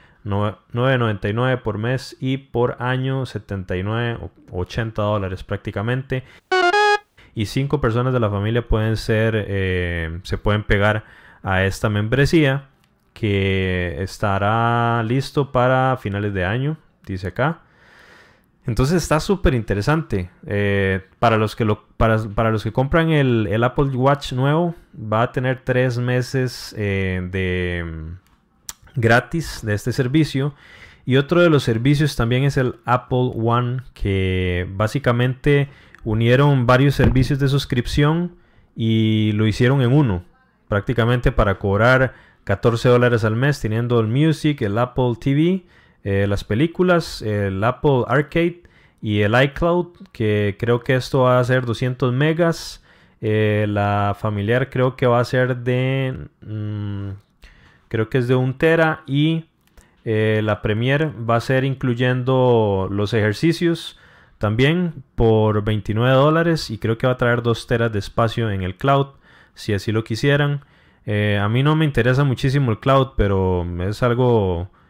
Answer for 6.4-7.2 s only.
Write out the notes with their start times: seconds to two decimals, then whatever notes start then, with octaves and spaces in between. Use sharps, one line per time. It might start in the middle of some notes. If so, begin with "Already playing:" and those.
6.52 F#4
6.62 F4
6.73 G#4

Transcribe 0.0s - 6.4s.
9.99 por mes y por año 79 80 dólares prácticamente.